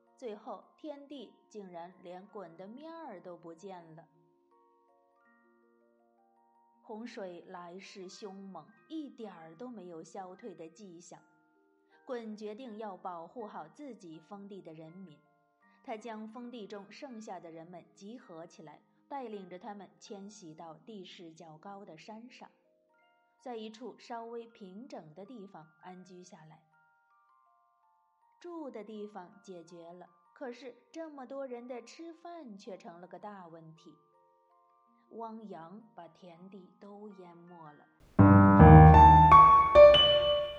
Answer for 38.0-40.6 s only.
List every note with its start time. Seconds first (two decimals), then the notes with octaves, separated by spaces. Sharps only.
38.19 G2
38.59 D#2
38.94 A5
39.32 C#6
39.75 D5
39.94 F#7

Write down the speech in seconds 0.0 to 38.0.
最后天帝竟然连鲧的面儿都不见了。洪水来势凶猛，一点儿都没有消退的迹象。鲧决定要保护好自己封地的人民，他将封地中剩下的人们集合起来，带领着他们迁徙到地势较高的山上，在一处稍微平整的地方安居下来。住的地方解决了，可是这么多人的吃饭却成了个大问题。汪洋把田地都淹没了，